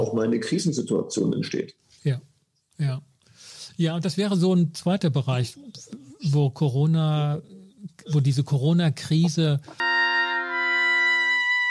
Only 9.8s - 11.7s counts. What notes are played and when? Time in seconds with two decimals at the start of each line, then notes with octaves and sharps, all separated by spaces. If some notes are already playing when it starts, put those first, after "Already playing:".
Already playing: C4 F4 A#5
10.50 B5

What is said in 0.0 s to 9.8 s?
da auch mal eine Krisensituation entsteht. Ja, ja. Ja, und das wäre so ein zweiter Bereich, wo Corona, wo diese Corona-Krise